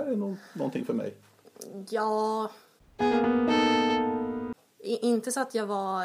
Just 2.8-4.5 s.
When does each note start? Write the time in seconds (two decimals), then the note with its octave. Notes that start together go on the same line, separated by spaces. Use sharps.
3.00 B3 G#4
3.11 A#3
3.24 B3
3.48 D#4 A4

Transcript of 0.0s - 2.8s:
är nog någonting för mig? Ja,